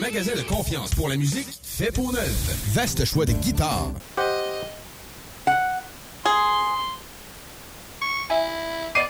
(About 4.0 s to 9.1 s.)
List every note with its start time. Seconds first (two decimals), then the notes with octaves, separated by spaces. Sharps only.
4.17 G4 C5 D#5 F#5
5.47 F#5
6.25 G#4 C6
8.02 C#6
8.30 E4 E5 G#5
8.95 B3 D5 D#5 D6 C7 D#7